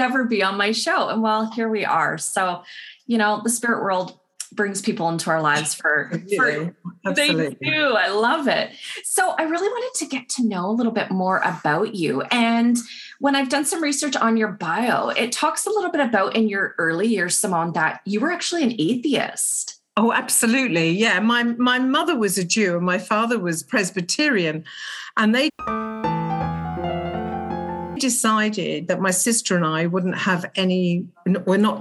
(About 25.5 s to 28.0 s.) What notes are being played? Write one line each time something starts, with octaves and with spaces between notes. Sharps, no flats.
D#6
A3 D6
E3 A5
G5
E2 G#5
F#5
F3
F5
E5
F5
A3 F#5
G5
F3 G#5
A5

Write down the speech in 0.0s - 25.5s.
ever be on my show. And well, here we are. So, you know, the spirit world brings people into our lives for, for they do. I love it. So I really wanted to get to know a little bit more about you. And when I've done some research on your bio, it talks a little bit about in your early years, Simone, that you were actually an atheist. Oh, absolutely. Yeah. My my mother was a Jew and my father was Presbyterian. And they